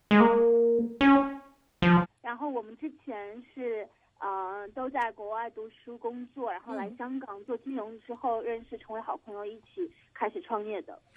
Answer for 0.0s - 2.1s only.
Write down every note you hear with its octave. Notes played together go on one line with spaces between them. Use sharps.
G#3
A#3
C#4
F3